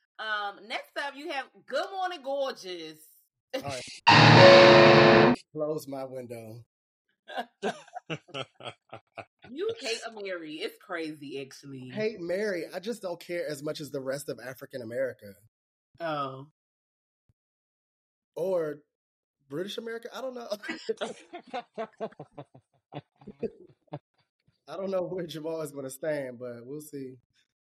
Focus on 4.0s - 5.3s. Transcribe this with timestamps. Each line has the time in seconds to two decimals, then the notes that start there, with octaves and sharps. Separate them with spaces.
4.08 A#2 D3 D#3 G3 G#5 A#5
4.36 A3 B3 F4 C#5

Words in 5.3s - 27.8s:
close my window. You hate Mary. It's crazy, actually. Hate Mary, I just don't care as much as the rest of African America Oh, or British America. I don't know. I don't know where Jamal is going to stand, but we'll see.